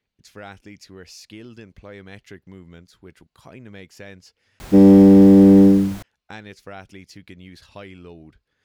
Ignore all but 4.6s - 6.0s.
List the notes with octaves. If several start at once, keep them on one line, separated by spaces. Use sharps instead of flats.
G2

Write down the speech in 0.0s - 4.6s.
it's for athletes who are skilled in plyometric movements which kind of makes sense